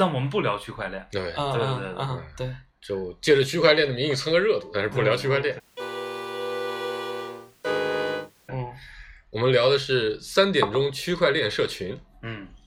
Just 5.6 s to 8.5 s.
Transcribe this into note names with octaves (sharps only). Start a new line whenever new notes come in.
A#2 G4 B4
D2 G#2 D#3 G#4 B4